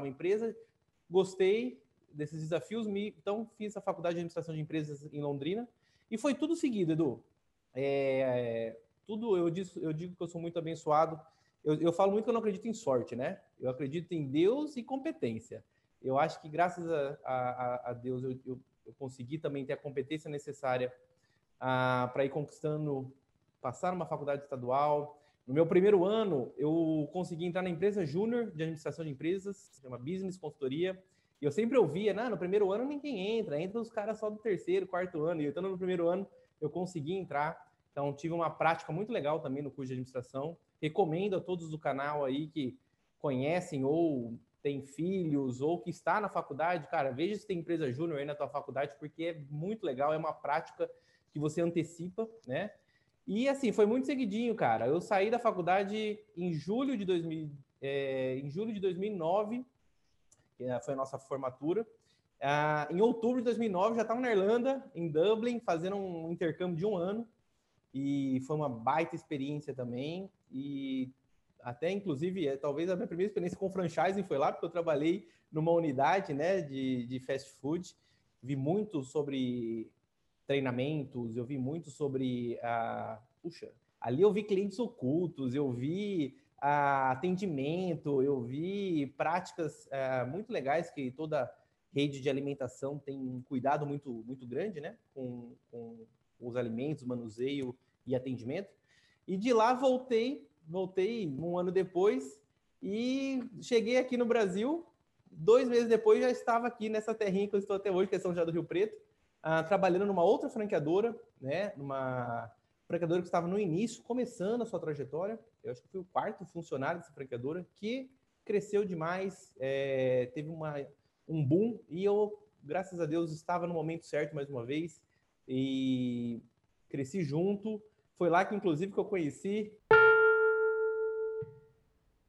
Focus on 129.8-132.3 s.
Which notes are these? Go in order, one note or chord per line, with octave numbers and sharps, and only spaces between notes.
A4 F6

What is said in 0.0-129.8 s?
uma empresa. Gostei desses desafios, então fiz a faculdade de administração de empresas em Londrina e foi tudo seguido, Edu. É, tudo eu, eu digo que eu sou muito abençoado. Eu, eu falo muito que eu não acredito em sorte, né? Eu acredito em Deus e competência. Eu acho que graças a, a, a Deus eu, eu, eu, consegui também ter a competência necessária ah, para ir conquistando, passar numa faculdade estadual. No meu primeiro ano, eu consegui entrar na empresa júnior de administração de empresas, chama Business Consultoria. E eu sempre ouvia, nah, no primeiro ano ninguém entra, entra os caras só do terceiro, quarto ano. E eu estando no primeiro ano, eu consegui entrar. Então, tive uma prática muito legal também no curso de administração. Recomendo a todos do canal aí que conhecem ou têm filhos ou que está na faculdade, cara, veja se tem empresa júnior aí na tua faculdade, porque é muito legal, é uma prática que você antecipa, né? E assim, foi muito seguidinho, cara. Eu saí da faculdade em julho de 2000, é, em julho de 2009, que foi a nossa formatura. Ah, em outubro de 2009, já estava na Irlanda, em Dublin, fazendo um intercâmbio de um ano. E foi uma baita experiência também. E até, inclusive, é, talvez a minha primeira experiência com franchising foi lá, porque eu trabalhei numa unidade né, de, de fast food. Vi muito sobre treinamentos, eu vi muito sobre. a puxa, ali eu vi clientes ocultos, eu vi atendimento, eu vi práticas uh, muito legais que toda rede de alimentação tem um cuidado muito, muito grande né, com, com os alimentos, manuseio e atendimento. E de lá voltei, voltei um ano depois e cheguei aqui no Brasil. Dois meses depois já estava aqui nessa terrinha que eu estou até hoje, que é São José do Rio Preto, uh, trabalhando numa outra franqueadora, né, numa franqueadora que estava no início, começando a sua trajetória. Eu acho que fui o quarto funcionário dessa franqueadora, que cresceu demais, é, teve uma, um boom, e eu, graças a Deus, estava no momento certo mais uma vez, e cresci junto. Foi lá que, inclusive, que eu conheci